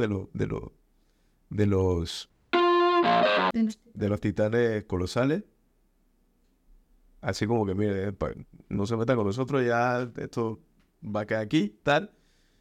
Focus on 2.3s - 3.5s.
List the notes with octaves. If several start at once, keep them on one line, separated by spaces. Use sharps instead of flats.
F4
A#2 F3
C5 D#5
F#2